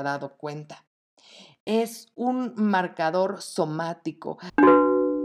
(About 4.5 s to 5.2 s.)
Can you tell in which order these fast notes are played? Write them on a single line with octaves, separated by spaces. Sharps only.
D4 F#4 B4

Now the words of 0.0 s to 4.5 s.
dado cuenta es un marcador somático.